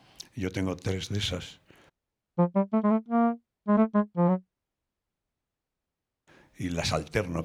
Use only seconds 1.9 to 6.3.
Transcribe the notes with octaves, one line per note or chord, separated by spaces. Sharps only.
F3
G3
A3
G#3
A3
A#3
G#3
A3
G#3
F3
F#3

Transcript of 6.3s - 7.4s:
y las alterno.